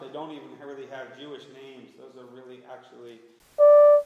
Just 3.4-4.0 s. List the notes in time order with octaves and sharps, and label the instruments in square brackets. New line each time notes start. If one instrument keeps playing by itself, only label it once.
[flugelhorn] D5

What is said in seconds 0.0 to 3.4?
They don't even really have Jewish names. Those are really actually